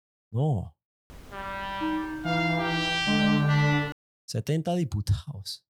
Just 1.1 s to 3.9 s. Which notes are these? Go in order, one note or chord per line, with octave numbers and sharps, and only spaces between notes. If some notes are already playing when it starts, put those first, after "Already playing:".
G3
D#4
E3 F5
G4
D3 G#3
D4 B6